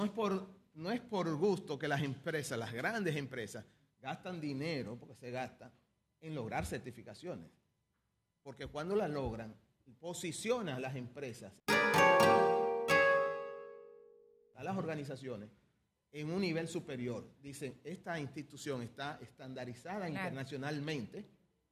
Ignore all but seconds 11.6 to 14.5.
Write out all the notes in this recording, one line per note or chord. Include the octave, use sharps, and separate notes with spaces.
G#4 A#4 B4 D5
F3 G4 C#5
A#3 G4
G#4 C#5 E5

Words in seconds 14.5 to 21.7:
a las organizaciones, en un nivel superior. Dicen, esta institución está estandarizada Claro. internacionalmente,